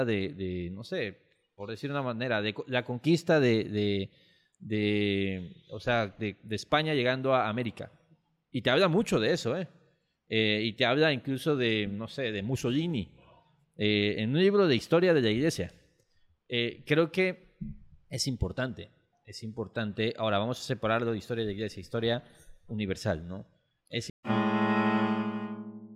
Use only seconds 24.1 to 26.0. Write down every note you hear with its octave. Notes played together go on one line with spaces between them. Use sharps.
A2 G#3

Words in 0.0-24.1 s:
de, no sé, por decir una manera, de la conquista de, de, o sea, de, España llegando a América. Y te habla mucho de eso, ¿eh? eh y te habla incluso de, no sé, de Mussolini, eh, en un libro de historia de la iglesia. Eh, creo que es importante, es importante. Ahora vamos a separarlo de historia de iglesia, historia universal, ¿no? es